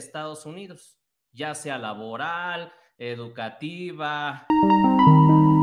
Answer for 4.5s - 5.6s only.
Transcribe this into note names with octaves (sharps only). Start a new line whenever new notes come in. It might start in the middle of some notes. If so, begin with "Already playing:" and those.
Already playing: D#4 A#5
G3
A#5
C4
B5
D#3
D#4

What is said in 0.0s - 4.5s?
Estados Unidos, ya sea laboral, educativa,